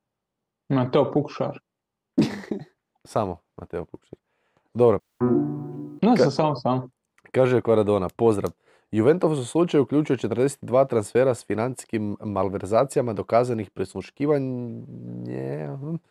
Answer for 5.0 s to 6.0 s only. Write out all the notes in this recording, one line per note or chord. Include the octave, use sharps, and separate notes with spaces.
B2
A#2
D3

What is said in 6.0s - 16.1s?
No, ka- samo, samo. Kaže Kvaradona, pozdrav. Juventus u slučaju uključuje 42 transfera s financijskim malverzacijama dokazanih prisluškivanje